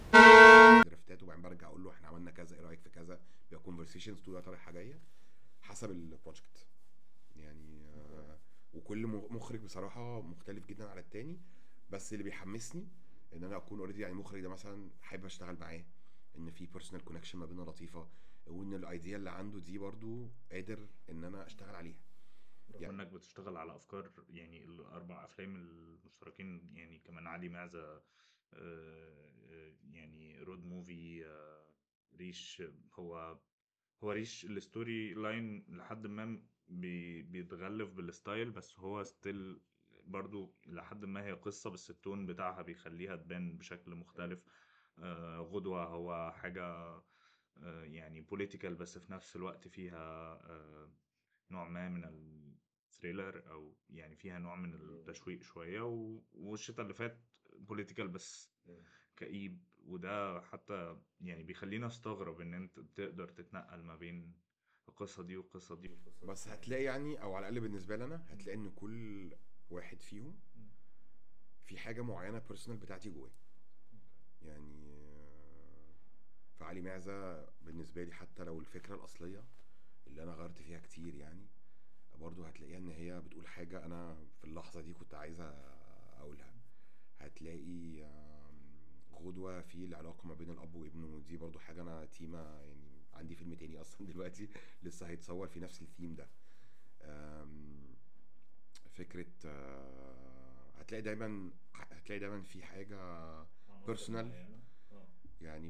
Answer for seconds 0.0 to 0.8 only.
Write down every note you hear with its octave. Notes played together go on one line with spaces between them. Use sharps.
A3 A#3 A#4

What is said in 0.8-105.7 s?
draftات وبعدين برجع أقول له إحنا عملنا كذا إيه رأيك في كذا؟ بيبقى conversations طول الوقت رايحه جاية حسب ال project يعني آه وكل مخرج بصراحة مختلف جدا على التاني. بس اللي بيحمسني إن أنا أكون already يعني المخرج ده مثلا حابب أشتغل معاه. إن في personal connection ما بيننا لطيفة. وإن ال idea اللي عنده دي برضو قادر إن أنا أشتغل عليها. يعني- إنك بتشتغل على أفكار يعني الأربع أفلام المشتركين يعني كمان علي معزة آه، آه، يعني road movie آه، ريش هو هو ريش ال storyline لحد ما بي- بيتغلف بال style بس هو still برضو لحد ما هي قصة بس ال tone بتاعها بيخليها تبان بشكل مختلف. غدوة هو حاجة يعني political بس في نفس الوقت فيها نوع ما من ال thriller أو يعني فيها نوع من التشويق شوية و- والشتاء اللي فات political بس كئيب. وده حتى يعني بيخلينا أستغرب إن أنت تقدر تتنقل ما بين القصة دي والقصة دي والقصة بس. هتلاقي يعني أو على الأقل بالنسبة لي أنا هتلاقي إن كل واحد فيهم في حاجة معينة بيرسونال بتاعتي جواه. يعني فعلي معزة بالنسبة لي حتى لو الفكرة الأصلية اللي أنا غيرت فيها كتير يعني برضو هتلاقيها إن هي بتقول حاجة أنا في اللحظة دي كنت عايزة أقولها. هتلاقي آم، غدوة في العلاقة ما بين الأب وابنه دي برضو حاجة أنا تيمة يعني عندي فيلم تاني أصلا دلوقتي لسه هيتصور في نفس الثيم ده. آم، فكرة آه، هتلاقي دايما هتلاقي دايما في حاجة personal يعني